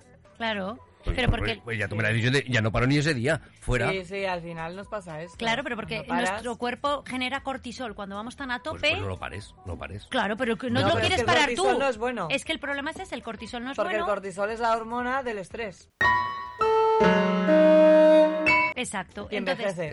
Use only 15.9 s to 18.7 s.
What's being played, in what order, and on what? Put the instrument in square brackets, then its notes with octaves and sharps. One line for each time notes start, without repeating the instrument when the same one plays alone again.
[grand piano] B5 C#6 A#6
[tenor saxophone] A4 [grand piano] E6
[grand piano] F#3 G#3
[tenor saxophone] D#4
[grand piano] B5 C#7 E7